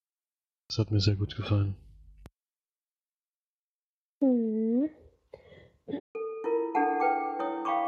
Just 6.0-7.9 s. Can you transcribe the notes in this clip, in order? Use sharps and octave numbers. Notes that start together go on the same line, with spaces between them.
A4
E4 F4 A#4
D4 G#4 A4 F#5 A5
B4 G5 D6
E4 C#5 D#6
F5 G5 B5 C#6 D6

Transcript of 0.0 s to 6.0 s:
Das hat mir sehr gut gefallen. Mhm.